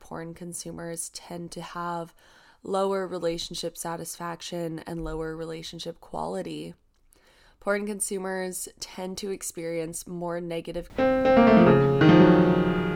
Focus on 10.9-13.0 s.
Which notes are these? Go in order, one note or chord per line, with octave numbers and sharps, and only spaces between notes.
C4
C4
A#3
A3
F3
C#3
D#3
F3
F#3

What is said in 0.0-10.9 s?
porn consumers tend to have lower relationship satisfaction and lower relationship quality. Porn consumers tend to experience more negative